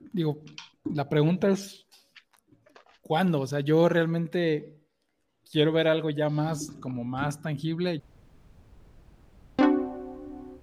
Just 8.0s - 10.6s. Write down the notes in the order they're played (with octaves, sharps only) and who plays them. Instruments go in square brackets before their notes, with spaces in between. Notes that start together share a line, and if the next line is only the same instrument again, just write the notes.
[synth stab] C4 D4 F#4